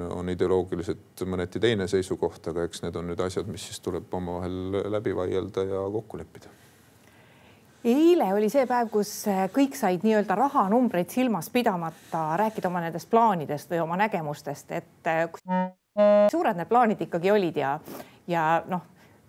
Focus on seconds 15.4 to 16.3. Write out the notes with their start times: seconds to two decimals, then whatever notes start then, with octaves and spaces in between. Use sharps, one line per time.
15.48 F#3
15.98 G#3